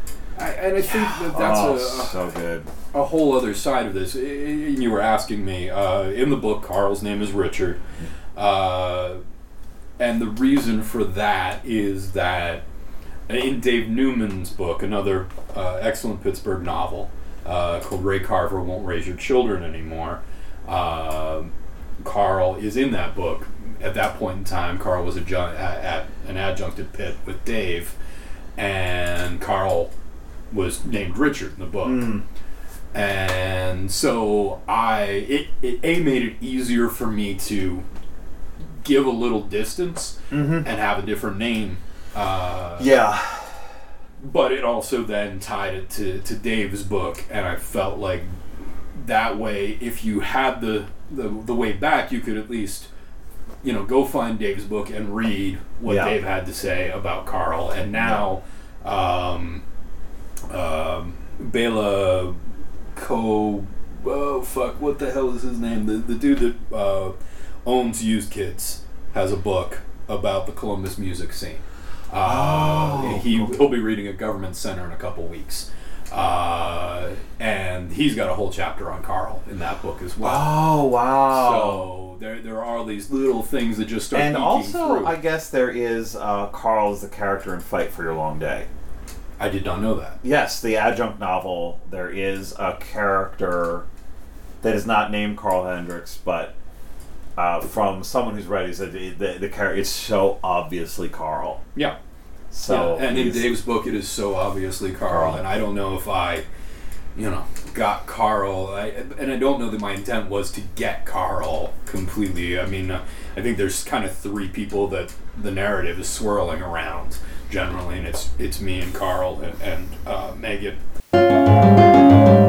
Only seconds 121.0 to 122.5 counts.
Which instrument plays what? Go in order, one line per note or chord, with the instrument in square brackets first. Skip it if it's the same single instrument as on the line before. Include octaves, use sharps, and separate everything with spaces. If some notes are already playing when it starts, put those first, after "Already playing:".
[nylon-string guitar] F4 [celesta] C#5
[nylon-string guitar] C#4
[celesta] E5
[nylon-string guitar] G#2
[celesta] F5
[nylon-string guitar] G3
[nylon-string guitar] F4 [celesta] F5
[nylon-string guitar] C#4
[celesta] F5
[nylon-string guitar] G#2
[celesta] C#5
[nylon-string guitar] G3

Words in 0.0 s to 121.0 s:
I, and I think that that's oh, a, so good. a whole other side of this. You were asking me uh, in the book. Carl's name is Richard, uh, and the reason for that is that in Dave Newman's book, another uh, excellent Pittsburgh novel uh, called "Ray Carver Won't Raise Your Children Anymore," uh, Carl is in that book. At that point in time, Carl was adjun- at, at an adjunct at Pitt with Dave, and Carl was named Richard in the book Mm. and so I it, it a made it easier for me to give a little distance Mhm. and have a different name. Uh, Yeah. but it also then tied it to, to Dave's book, and I felt like that way, if you had the, the the way back, you could at least you know go find Dave's book and read what Yeah. Dave had to say about Carl. And now, um, um, Bela Co. Oh fuck! What the hell is his name? The the dude that uh, owns Used Kids has a book about the Columbus music scene. Uh, Oh, he he'll be reading at Government Center in a couple weeks, uh, and he's got a whole chapter on Carl in that book as well. Oh, wow. So there there are these little things that just start and also, through. I guess there is uh, Carl as the character in Fight for Your Long Day. I did not know that. Yes, the adjunct novel, there is a character that is not named Carl Hendricks, but uh, from someone who's read it, he said the, the, the character is so obviously Carl. Yeah. So Yeah, and in Dave's book, it is so obviously Carl, Carl. and I don't know if I, you know, got Carl, I, and I don't know that my intent was to get Carl completely. I mean, uh, I think there's kind of three people that the narrative is swirling around generally, and it's it's me and Carl and, and uh, Megan,